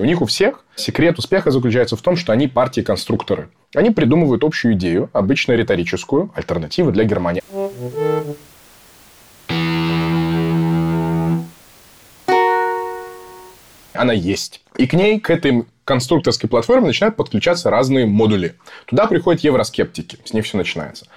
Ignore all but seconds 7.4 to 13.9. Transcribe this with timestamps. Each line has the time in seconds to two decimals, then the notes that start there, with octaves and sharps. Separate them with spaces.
7.50 G3
7.74 B2
7.94 D#3 A4
8.22 D3
9.50 E3 B3
12.28 F#4 A#4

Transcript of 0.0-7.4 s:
У них у всех секрет успеха заключается в том, что они партии-конструкторы. Они придумывают общую идею, обычно риторическую, альтернативу для Германии.